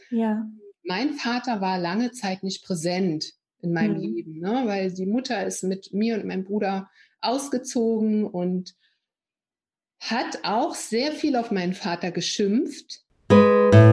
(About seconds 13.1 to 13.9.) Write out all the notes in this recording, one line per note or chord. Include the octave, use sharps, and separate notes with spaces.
G#3 B4
A2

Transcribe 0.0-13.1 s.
Ja. Mein Vater war lange Zeit nicht präsent in meinem mhm. Leben, ne? weil die Mutter ist mit mir und meinem Bruder ausgezogen und hat auch sehr viel auf meinen Vater geschimpft.